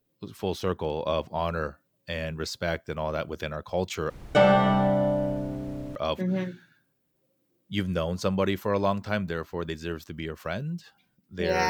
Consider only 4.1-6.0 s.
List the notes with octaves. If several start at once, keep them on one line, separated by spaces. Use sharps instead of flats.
C3 G3 D4 F#5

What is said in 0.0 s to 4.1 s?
full circle of honor and respect and all that within our culture.